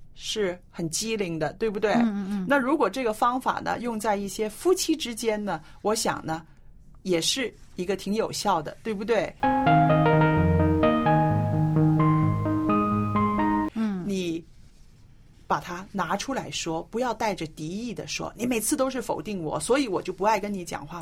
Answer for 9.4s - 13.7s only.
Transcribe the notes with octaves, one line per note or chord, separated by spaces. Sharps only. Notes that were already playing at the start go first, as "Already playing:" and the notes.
C4 G#5
D#3 F5
D#3 D#5
A#4
D#3
A#4
F2
D#4
A#3 D#5
D#3 G#5
G#2
D#3
D#3
D#3 C6
G#2
D#4
G#3 D#6
G#2
G#3 C6
D#4 A#5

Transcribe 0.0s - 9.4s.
是很机灵的，对不对？嗯嗯。那如果这个方法呢用在一些夫妻之间呢，我想呢也是一个挺有效的，对不对？